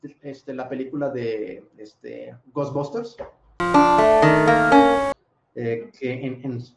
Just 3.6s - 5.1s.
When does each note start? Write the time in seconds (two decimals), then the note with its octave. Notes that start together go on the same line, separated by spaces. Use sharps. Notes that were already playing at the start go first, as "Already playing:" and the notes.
Already playing: F3
3.74 D4
3.98 A3
4.22 D#3
4.47 A#3
4.72 C#4